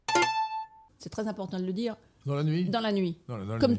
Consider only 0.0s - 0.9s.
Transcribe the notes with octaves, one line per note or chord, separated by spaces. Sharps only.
A5
F4
A5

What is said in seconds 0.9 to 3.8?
C'est très important de le dire. Dans la nuit. Dans la nuit. Dans la- dans la Comme, nuit.